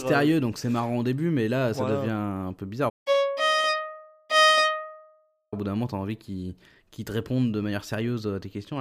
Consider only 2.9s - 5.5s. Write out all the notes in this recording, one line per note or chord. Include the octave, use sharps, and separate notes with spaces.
C#5
D#5
D#5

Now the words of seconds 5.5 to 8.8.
Au bout d'un moment, t'as envie qu'il qu'il te réponde de manière sérieuse à tes questions.